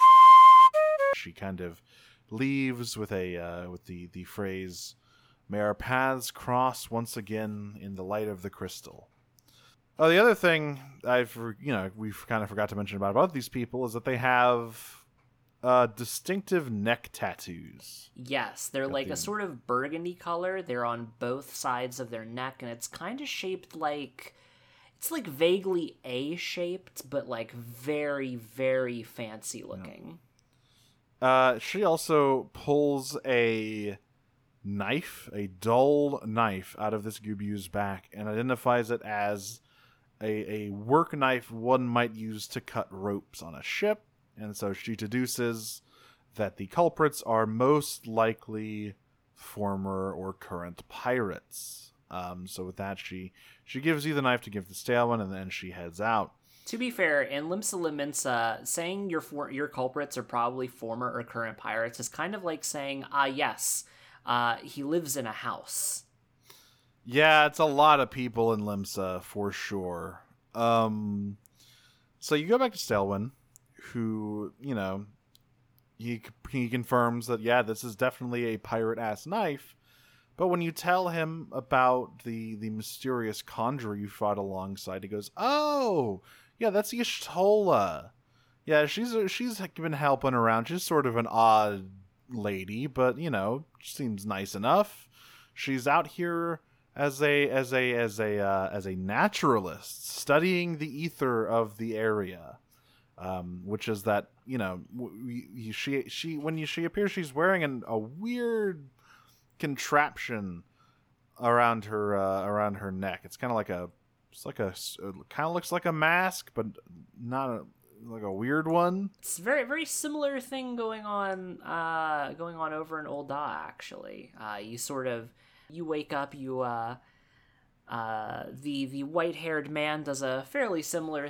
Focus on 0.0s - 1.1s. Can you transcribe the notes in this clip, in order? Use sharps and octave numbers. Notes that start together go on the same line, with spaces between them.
C6
D#5
C#5